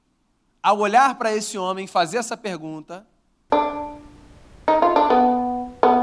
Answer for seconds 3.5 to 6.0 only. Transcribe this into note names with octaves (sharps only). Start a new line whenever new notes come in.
D4
D#4
F4
D4
B3
B3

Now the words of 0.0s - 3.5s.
ao olhar para esse homem, fazer essa pergunta,